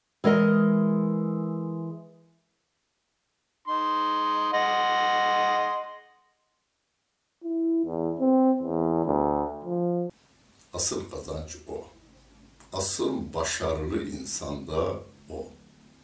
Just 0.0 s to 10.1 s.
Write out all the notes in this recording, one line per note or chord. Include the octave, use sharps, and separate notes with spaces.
E3 G#3 A#4 D#5
D#4 C6
D#5 F#5 C6
E4
E2
C4
E2
D2
F3